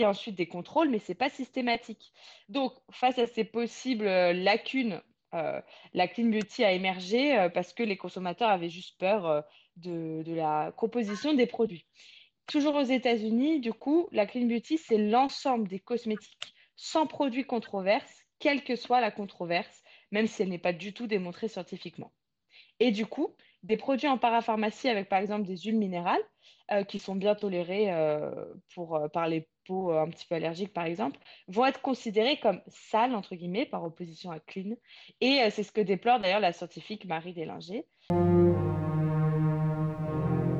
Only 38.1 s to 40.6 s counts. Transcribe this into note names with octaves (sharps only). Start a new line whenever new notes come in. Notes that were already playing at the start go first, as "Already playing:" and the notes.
Already playing: G2 F3
D#3
F2 C3 D#3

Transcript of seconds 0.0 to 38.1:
a ensuite des contrôles, mais c'est pas systématique. Donc, face à ces possibles euh, lacunes, euh, la clean beauty a émergé euh, parce que les consommateurs avaient juste peur de la composition des produits. Toujours aux États-Unis, du coup, la clean beauty, c'est l'ensemble des cosmétiques sans produits controverses, quelle que soit la controverse, même si elle n'est pas du tout démontrée scientifiquement. Et du coup, des produits en parapharmacie avec par exemple des huiles minérales euh, qui sont bien tolérées euh, pour, euh, par les peaux un petit peu allergiques par exemple, vont être considérés comme sales entre guillemets par opposition à clean. Et c'est ce que déplore d'ailleurs la scientifique Marie Délinger.